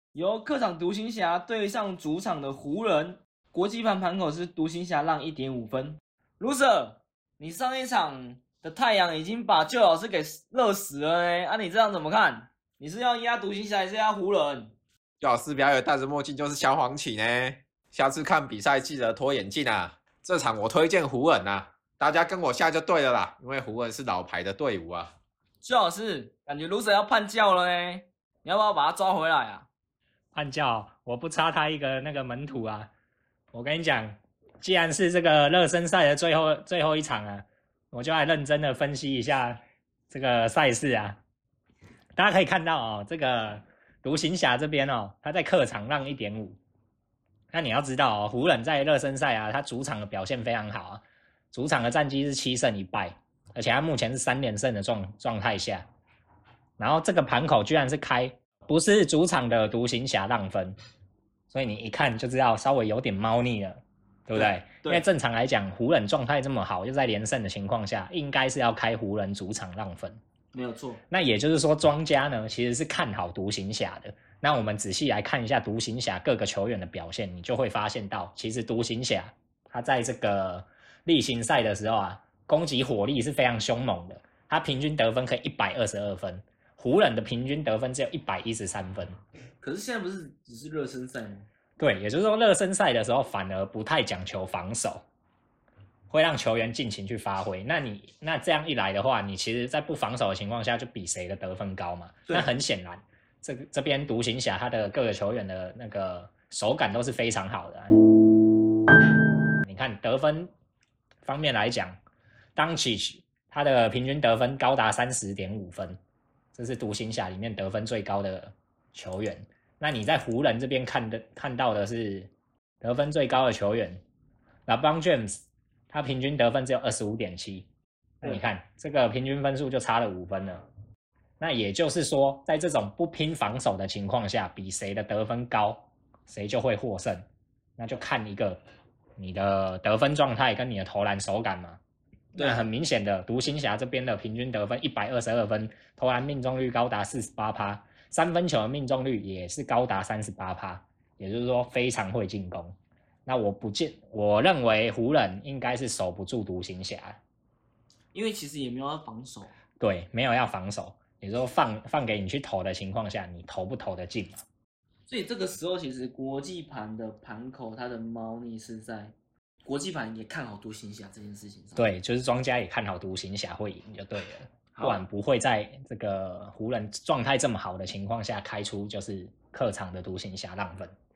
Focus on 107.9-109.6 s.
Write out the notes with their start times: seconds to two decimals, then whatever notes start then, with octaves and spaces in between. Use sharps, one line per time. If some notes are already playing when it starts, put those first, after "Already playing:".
Already playing: A2 A3 C4 D#4
108.88 C3 D#3 A3 G6